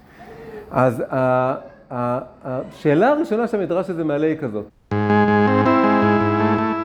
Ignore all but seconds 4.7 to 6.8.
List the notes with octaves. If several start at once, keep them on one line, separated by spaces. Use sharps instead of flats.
G#2
G#3
G#2
C4
C4 E4
G#3
G#2
G#2
A3
A3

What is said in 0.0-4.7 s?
אז השאלה הראשונה שהמדרש הזה מעלה היא כזאת.